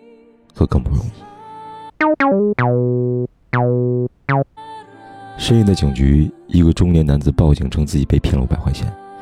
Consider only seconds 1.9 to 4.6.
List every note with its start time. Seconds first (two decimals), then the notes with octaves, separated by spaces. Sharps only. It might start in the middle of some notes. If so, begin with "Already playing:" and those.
2.01 D#4
2.20 C#4
2.32 G3
2.39 G#3
2.59 B2
3.53 B2
4.29 C#3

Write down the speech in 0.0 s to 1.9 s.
和更不容易。